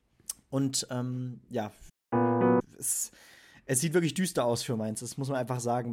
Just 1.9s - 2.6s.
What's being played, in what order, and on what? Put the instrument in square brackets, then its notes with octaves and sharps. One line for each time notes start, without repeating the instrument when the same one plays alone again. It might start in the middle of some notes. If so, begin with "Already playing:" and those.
[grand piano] A#2 B3
F#3 B3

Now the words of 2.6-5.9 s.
es, es sieht wirklich düster aus für Mainz. Das muss man einfach sagen.